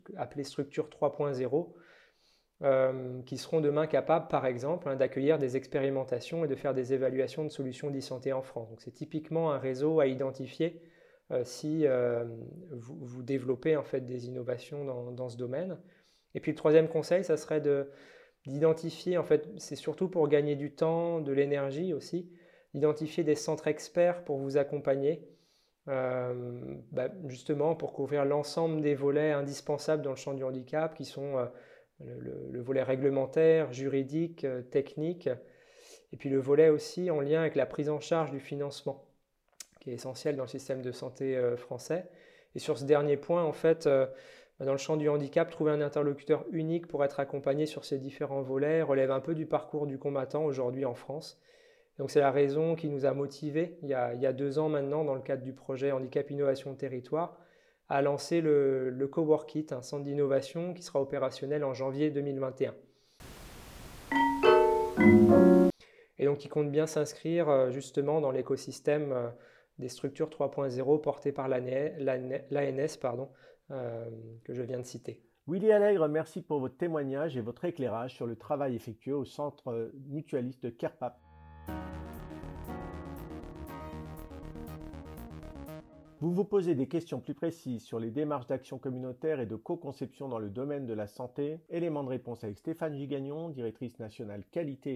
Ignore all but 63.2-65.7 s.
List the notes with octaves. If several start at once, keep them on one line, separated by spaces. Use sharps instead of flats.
C#4 A#5
F#4 A4 A#4 D#5 C#6
F2 G#2 F3 A3 D4
F#3 C#4 F4